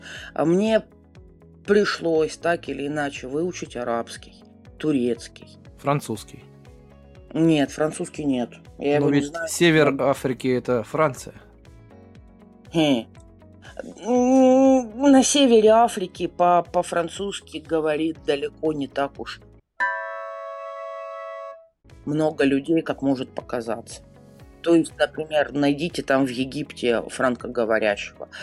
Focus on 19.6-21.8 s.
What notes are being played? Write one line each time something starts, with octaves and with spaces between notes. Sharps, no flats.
C#5 E5 B5 G6 A6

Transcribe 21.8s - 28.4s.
много людей, как может показаться. То есть, например, найдите там в Египте франкоговорящего.